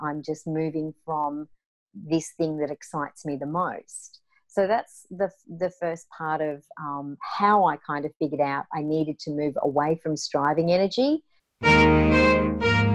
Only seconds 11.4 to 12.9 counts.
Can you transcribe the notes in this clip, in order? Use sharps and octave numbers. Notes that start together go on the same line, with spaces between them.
D#2 D#3 G#3 A#4
C5
G#2 F3 A#3 A#4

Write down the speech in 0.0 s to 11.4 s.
I'm just moving from this thing that excites me the most. So that's the the first part of um, how I kind of figured out I needed to move away from striving energy